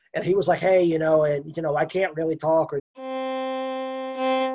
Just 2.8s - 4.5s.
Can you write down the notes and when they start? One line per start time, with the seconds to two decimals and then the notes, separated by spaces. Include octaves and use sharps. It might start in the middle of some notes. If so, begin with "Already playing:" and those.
3.00 C4
4.17 C4